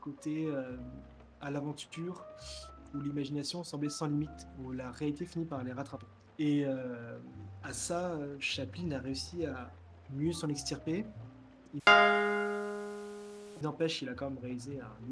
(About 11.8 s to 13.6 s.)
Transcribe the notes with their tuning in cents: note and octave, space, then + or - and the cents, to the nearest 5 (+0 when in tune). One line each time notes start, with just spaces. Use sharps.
G#3 -15 F5 +0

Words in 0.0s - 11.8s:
côté euh, à l'aventure, où l'imagination semblait sans limite, où la réalité finit par les rattraper. Et euh, à ça, euh, Chaplin a réussi à mieux s'en extirper. Il